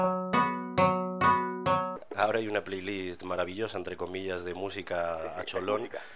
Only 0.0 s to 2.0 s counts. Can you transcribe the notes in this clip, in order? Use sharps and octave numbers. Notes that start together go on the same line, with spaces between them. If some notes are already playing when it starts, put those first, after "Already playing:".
Already playing: F#3
B3 F#4
F#3
B3 F#4
F#3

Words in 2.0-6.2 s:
ahora hay una playlist maravillosa entre comillas de música a cholón música,